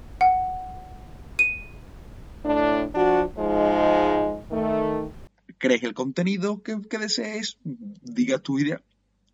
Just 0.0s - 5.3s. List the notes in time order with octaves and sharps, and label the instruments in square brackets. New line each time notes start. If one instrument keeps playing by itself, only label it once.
[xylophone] F#5
D#7
[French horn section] A2 D4
F3 D4 F#4
G#2 F3 G#3 D#4
D#3 A3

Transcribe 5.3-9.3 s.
crees el contenido que, que desees, digas tu idea.